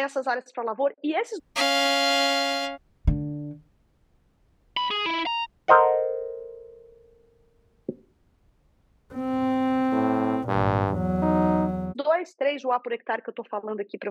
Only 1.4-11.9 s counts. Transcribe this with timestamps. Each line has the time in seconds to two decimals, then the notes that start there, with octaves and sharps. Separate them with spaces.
1.56 C#4 F5
3.07 D3
4.77 C#2 B5
4.91 G#4
5.06 E4
5.26 A#5
5.68 A4 A#4 C5 D#5 F#5
9.15 C4
9.92 A2
10.48 G#1 G2 A#2
10.90 E2 F#3
11.23 D#4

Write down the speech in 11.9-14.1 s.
dois, três UA por hectare que eu estou falando aqui para